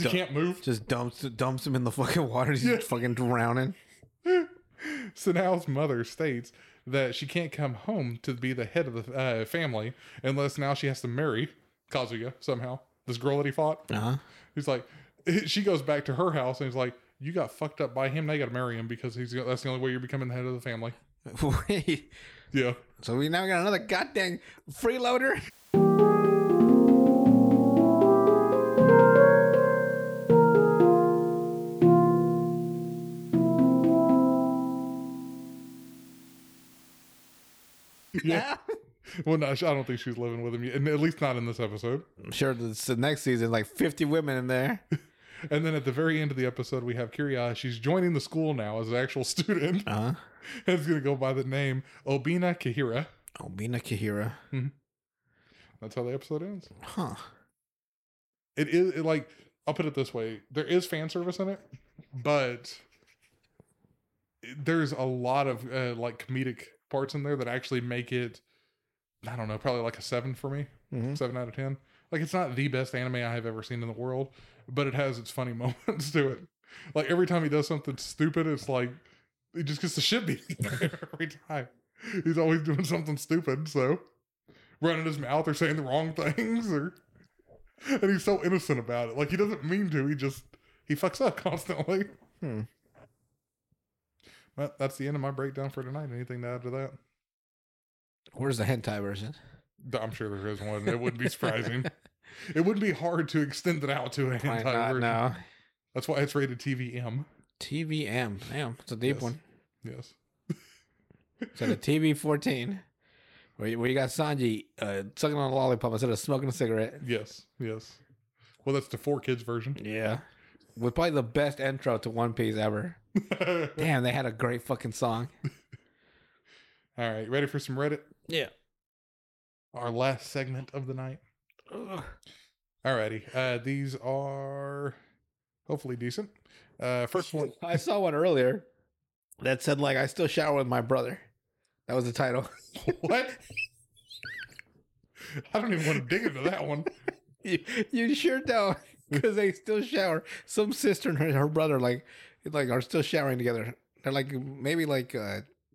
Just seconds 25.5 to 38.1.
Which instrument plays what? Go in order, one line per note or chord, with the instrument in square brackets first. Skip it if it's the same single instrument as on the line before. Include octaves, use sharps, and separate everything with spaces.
[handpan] E3 G3 A#3 G4
G#4
G4
F4
A#3
C4
C4
C#4
A#2 G3 A#3 C4
C#4
E4
G4
G#4
C5
C3 E3 G3 A#3 C5
A#4
C5
C#5
C5
C#3 E3 A#3 A#4
G#4
F4
C3 E3 A#3 F4
C3 F3 A#3 E4
C4
E4
C4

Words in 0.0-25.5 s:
he dump- can't move. Just dumps dumps him in the fucking water. He's Yeah. fucking drowning. Sanao's mother states that she can't come home to be the head of the uh, family unless now she has to marry Kazuya somehow. This girl that he fought. Uh huh. He's like, she goes back to her house and he's like, you got fucked up by him. Now you got to marry him because he's that's the only way you're becoming the head of the family. Wait. Yeah. So we now got another goddamn freeloader.